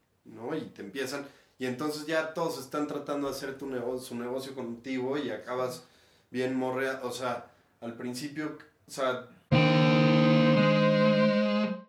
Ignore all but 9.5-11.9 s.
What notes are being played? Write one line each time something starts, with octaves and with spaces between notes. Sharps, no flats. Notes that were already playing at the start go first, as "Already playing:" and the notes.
D#3 A#3 C#4 D4 C5 G5
G#3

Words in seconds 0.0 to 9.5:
¿no? Y te empiezan, y entonces ya todos están tratando de hacer tu negocio, su negocio contigo y acabas bien morrea, o sea, al principio, o sea,